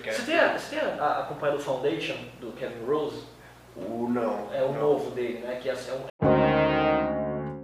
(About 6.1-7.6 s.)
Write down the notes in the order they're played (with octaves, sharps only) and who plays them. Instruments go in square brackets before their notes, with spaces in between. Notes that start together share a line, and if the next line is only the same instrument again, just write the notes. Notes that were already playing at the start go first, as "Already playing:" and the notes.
[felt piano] D2 F#4 [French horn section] D#3 [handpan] G#3 C#4 C5 [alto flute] D#5